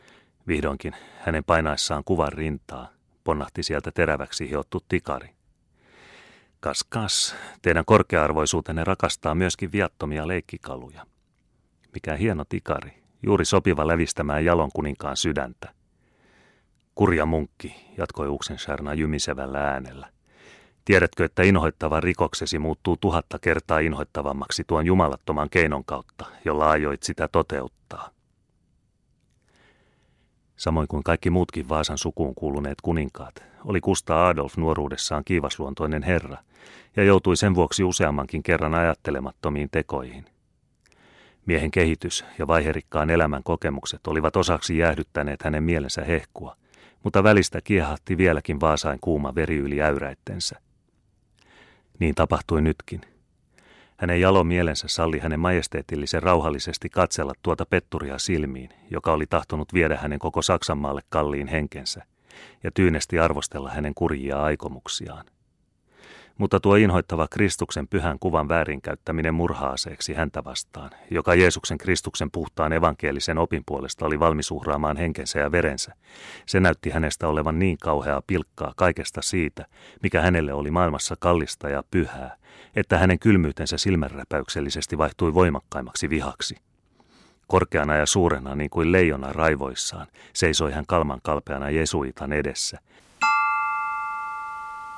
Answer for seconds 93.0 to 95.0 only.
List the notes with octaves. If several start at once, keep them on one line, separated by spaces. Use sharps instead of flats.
A5 D6 F6 C7 E7